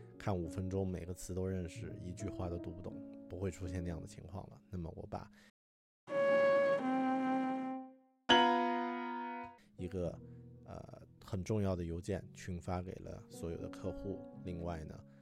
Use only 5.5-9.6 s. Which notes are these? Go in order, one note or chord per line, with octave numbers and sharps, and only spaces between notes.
C#5
C4
B3 F4 A#5 G#6 F#7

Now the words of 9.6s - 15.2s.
一个呃很重要的邮件群发给了所有的客户，另外呢